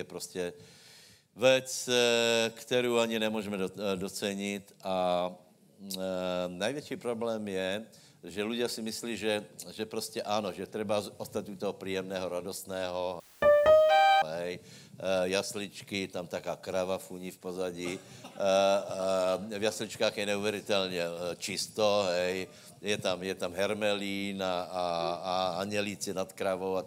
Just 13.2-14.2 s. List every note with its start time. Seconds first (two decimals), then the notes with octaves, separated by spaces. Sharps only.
13.42 D5
13.66 D#5
13.89 G5